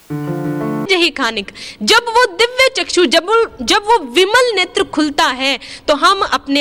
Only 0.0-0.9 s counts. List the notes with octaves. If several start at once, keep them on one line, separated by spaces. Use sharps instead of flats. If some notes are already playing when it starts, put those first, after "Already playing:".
D3
F3
D3
A3